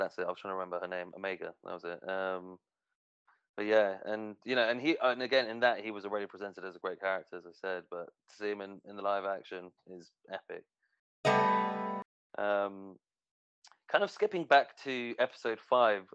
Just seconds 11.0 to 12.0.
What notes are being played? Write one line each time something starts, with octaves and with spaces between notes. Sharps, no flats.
G3 A3 B3 D#5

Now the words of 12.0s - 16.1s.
Um, kind of skipping back to episode five.